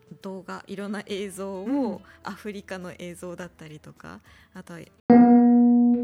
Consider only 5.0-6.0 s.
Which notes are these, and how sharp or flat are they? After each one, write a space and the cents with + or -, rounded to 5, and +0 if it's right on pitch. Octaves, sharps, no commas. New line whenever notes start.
B3 -45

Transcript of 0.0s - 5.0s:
動画いろんな映像を、うん、アフリカの映像だったりとかあとは、